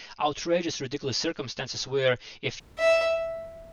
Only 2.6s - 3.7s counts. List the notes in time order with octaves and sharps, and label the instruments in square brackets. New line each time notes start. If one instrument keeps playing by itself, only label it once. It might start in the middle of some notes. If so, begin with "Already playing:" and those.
[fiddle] E5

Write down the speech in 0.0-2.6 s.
outrageous, ridiculous circumstances, where if